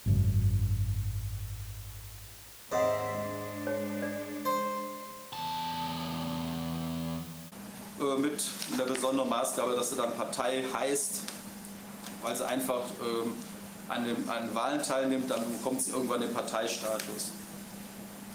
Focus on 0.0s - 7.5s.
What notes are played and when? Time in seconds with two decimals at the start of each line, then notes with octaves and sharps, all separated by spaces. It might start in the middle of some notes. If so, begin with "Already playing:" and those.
0.06 G#1 F#2 C#3
2.72 D#2 G#2 C4 C#5 D#5 E5 F#5
3.14 G#3 D4
3.67 C#5
4.02 D5
4.45 C5
5.33 E2 A5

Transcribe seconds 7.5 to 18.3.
äh, mit der besonderen Maßgabe, dass sie dann Partei heißt, weil sie einfach ähm, an, dem, an Wahlen teilnimmt, dann bekommt sie irgendwann den Parteistatus.